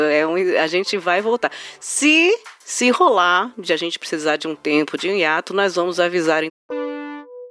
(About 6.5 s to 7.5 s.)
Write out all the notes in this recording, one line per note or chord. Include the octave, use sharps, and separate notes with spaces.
D4 B4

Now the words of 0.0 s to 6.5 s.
É um, a gente vai voltar. Se se rolar de a gente precisar de um tempo de hiato, nós vamos avisar em